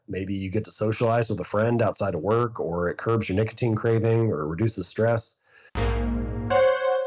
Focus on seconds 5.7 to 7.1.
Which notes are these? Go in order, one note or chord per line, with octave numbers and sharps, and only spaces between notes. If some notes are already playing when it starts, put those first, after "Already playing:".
A#1 G#2 A#3
C5 C#5 F#5